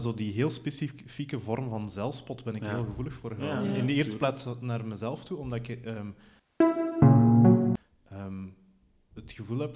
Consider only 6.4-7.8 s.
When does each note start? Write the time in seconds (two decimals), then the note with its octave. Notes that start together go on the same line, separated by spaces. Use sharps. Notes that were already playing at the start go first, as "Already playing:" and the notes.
6.60 E4
7.02 A#2 C#3
7.45 F#3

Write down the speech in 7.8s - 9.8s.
ehm, het gevoel heb